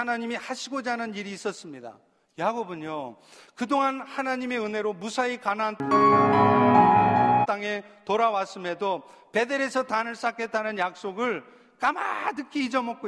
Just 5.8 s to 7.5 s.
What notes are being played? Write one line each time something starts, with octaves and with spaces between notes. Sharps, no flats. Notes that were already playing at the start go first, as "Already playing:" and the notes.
Already playing: C#3
G#3 C#6
B1
B1 B5
B2
F#3 G#5
B1
B1 G#5